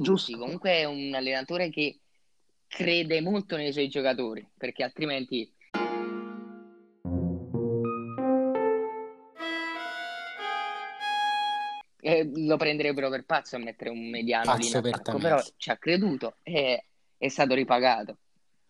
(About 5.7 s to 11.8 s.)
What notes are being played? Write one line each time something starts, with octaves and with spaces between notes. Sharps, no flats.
G#3 A#3 F4
F2
B2
A#2
D#6
C4
A4
E4 E5
F5 F#5
G#4 G5
G#5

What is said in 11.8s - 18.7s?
eh, lo prenderebbero per pazzo a mettere un mediano pazzo lì in attacco, però ci ha creduto e è stato ripagato.